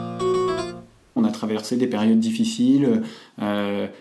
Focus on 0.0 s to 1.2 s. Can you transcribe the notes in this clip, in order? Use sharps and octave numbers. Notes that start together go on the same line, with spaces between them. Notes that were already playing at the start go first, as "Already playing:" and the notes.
Already playing: A#2 F3
F#4
F#4
E4
F4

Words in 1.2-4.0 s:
On a traversé des périodes difficiles. Euh,